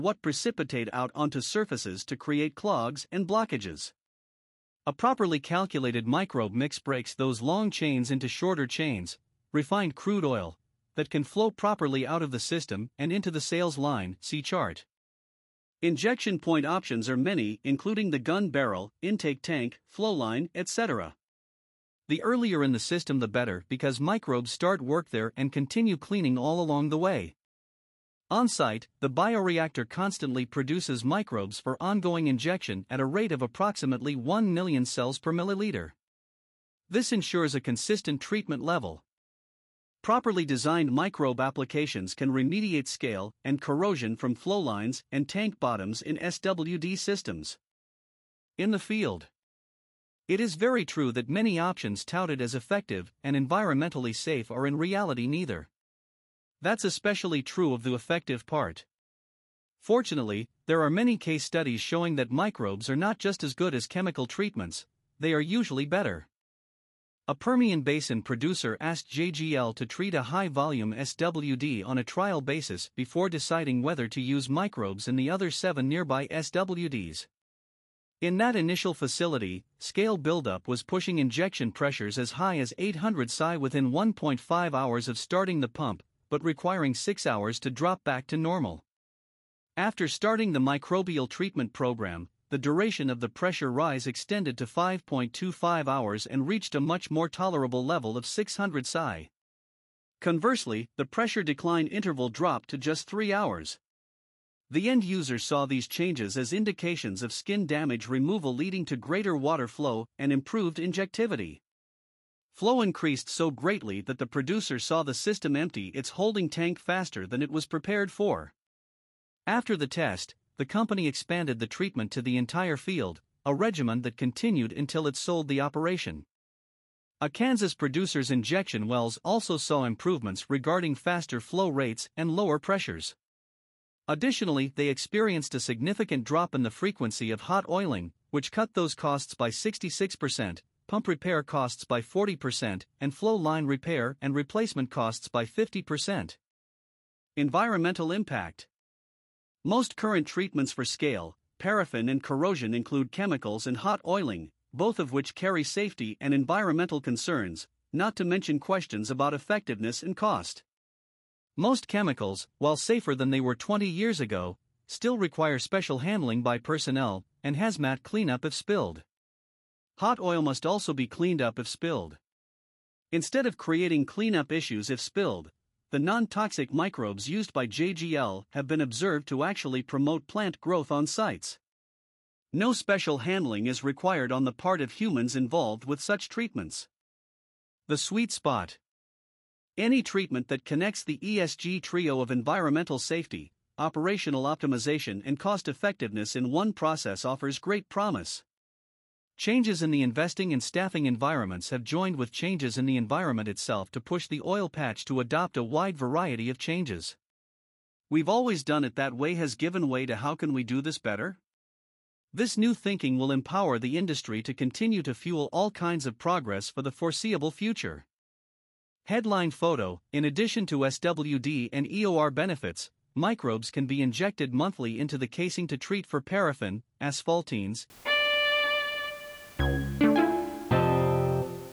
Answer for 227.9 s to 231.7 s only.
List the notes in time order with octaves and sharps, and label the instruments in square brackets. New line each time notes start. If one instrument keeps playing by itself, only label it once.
[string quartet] D5
[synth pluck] C#2 G#6
A3 D4
E4 F4 G#5
[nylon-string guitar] F2 C3 C4 D5 D#5 A5